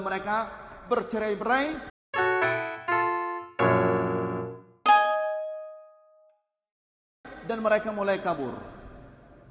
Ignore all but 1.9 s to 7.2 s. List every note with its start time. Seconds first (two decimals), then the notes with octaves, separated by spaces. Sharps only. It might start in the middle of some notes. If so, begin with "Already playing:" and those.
2.14 F#4 A4 C#5
2.42 E4 A4 F#5 G5 A5 D#6
2.88 F4 A4
3.59 A#1 F#2 C#5
4.86 D#5 G#5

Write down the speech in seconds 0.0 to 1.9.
mereka bercerai-berai